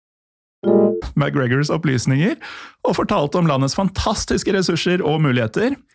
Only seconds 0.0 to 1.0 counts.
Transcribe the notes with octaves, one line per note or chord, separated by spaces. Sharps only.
A#2 G3 G#3 F4 A4